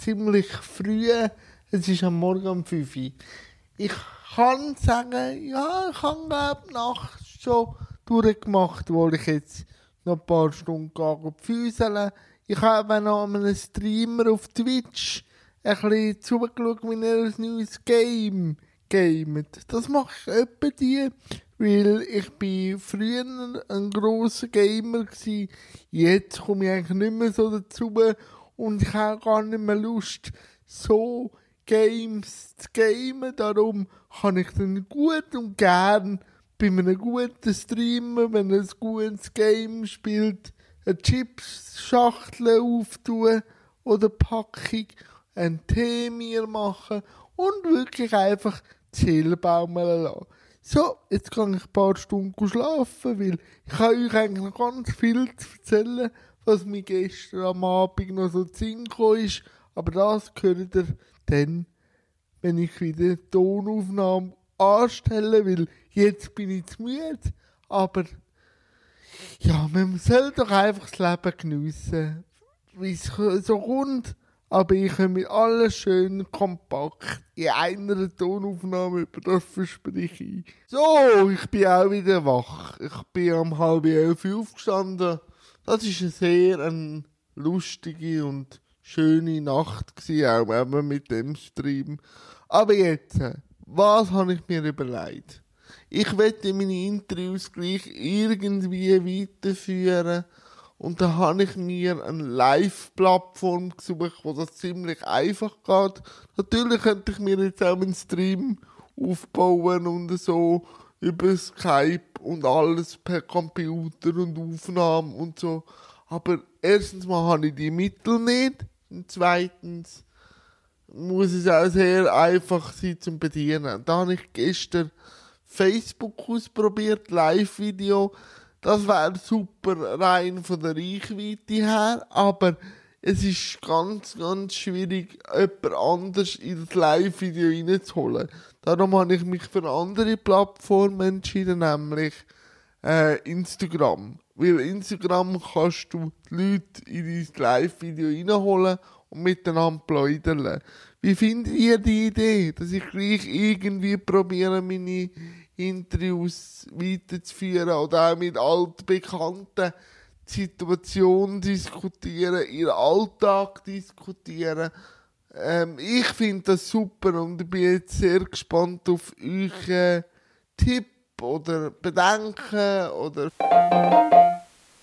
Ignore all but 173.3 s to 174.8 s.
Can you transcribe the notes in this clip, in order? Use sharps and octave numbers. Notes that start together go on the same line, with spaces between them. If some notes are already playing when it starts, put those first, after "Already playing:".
G5
F3 F5
F3 G5
G5
D#4 F5
F3 F5